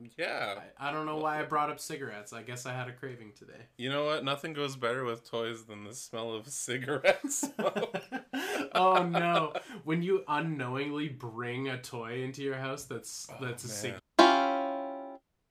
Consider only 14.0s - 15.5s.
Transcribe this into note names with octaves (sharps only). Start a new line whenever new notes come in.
C#4 E4 F4 G4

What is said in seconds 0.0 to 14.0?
Yeah. I, I don't know why I brought up cigarettes. I guess I had a craving today. You know what? Nothing goes better with toys than the smell of cigarette smoke. oh no! When you unknowingly bring a toy into your house that's that's a Oh, man.